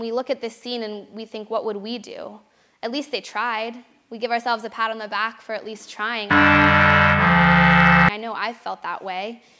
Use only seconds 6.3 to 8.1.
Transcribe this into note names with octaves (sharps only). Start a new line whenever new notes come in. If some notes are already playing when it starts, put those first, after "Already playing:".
Already playing: F2 D3 G3 D4
D2 D3 F3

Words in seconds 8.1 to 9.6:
I know I've felt that way.